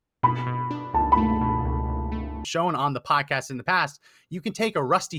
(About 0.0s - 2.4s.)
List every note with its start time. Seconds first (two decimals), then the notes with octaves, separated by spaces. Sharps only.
0.23 B2 B5
0.47 B2
0.71 D4
0.94 C#2 A5
1.12 B5
1.17 A3
1.41 B2
1.64 C#2
1.89 C#2
2.12 A3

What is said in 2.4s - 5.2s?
shown on the podcast in the past, you can take a rusty